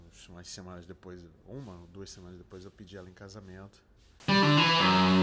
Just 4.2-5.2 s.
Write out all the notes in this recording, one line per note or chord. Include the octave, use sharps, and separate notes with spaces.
G3
D3
E3
F#2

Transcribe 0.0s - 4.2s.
umas semanas depois, uma ou duas semanas depois, eu pedi ela em casamento.